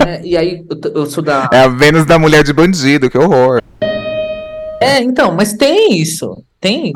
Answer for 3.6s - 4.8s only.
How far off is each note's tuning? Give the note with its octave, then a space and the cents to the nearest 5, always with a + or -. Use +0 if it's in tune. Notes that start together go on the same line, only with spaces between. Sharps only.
D#5 +10